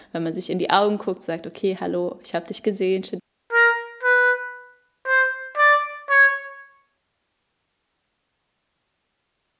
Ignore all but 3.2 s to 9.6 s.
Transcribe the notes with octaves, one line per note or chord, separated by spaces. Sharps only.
A#4
B4
C5
D5
C#5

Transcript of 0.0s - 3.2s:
wenn man sich in die Augen guckt, sagt, okay, hallo, ich habe dich gesehen, schön,